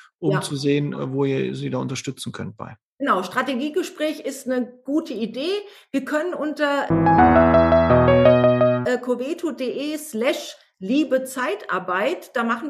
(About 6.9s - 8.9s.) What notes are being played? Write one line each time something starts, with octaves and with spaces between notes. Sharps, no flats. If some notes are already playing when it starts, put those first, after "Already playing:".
Already playing: G#1 E3
G#5
E2 F#5
E5
E2 E5
E5
B2 D#5
C#5
B2 D#5
D#5
D#5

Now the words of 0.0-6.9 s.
um ja. zu sehen, äh, wo ihr sie da unterstützen könnt bei? Genau, Strategiegespräch ist eine gute Idee. Wir können unter